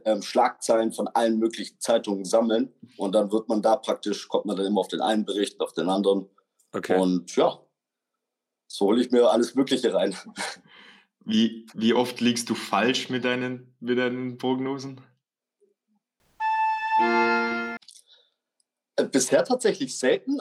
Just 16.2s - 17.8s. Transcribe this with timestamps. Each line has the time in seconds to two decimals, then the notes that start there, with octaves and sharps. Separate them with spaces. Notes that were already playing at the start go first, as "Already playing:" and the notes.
16.40 A5
16.99 A#3 F4